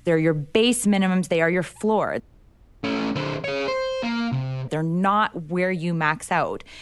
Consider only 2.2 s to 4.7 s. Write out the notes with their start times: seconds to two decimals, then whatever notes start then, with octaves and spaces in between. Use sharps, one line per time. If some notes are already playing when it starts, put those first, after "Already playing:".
2.84 A3 C#4
3.16 D3 C4
3.44 G#4 C#5
3.68 C5
4.02 A#3
4.32 C3